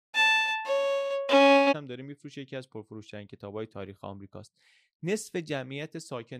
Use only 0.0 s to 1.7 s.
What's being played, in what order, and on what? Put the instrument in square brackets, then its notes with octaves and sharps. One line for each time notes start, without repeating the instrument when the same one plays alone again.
[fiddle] A5
C#5
C#4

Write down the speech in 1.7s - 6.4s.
هم داره میفروشه. یکی از پرفروشترین کتابای تاریخ آمریکاست. نصف جمعیت ساکن